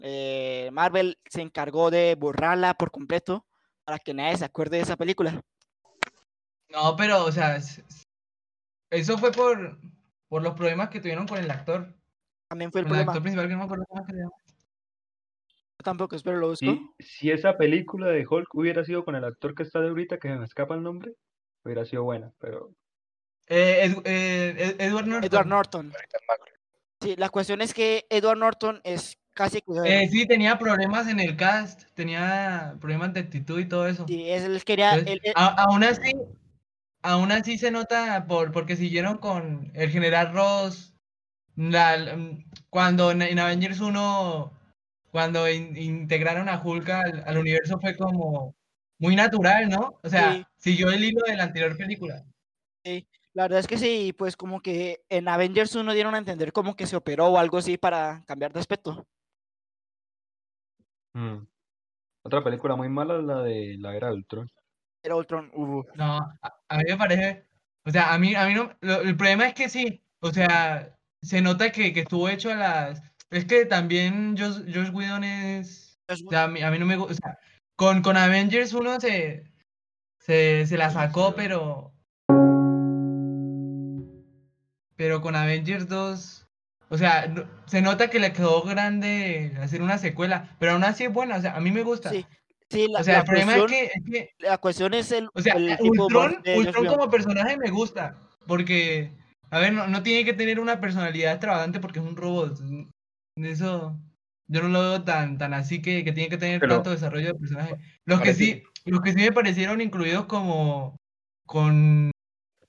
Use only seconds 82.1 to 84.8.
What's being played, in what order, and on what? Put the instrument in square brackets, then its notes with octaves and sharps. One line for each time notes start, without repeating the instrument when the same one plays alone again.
[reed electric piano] C#3 C#4 F#4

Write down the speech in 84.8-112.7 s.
pero con Avengers 2, o sea, no- se nota que le quedó grande hacer una secuela, pero aún así es buena, o sea, a mí me gusta. Sí, sí, la, o sea, la el problema cuestión, es que, es que la cuestión es el, o sea, el de Ultron, Ultron como personaje me gusta, porque, a ver, no, no tiene que tener una personalidad extravagante porque es un robot. Eso, yo no lo veo tan, tan así que, que tiene que tener Pero- tanto desarrollo de personaje. Los que sí, los que sí me parecieron incluidos como con,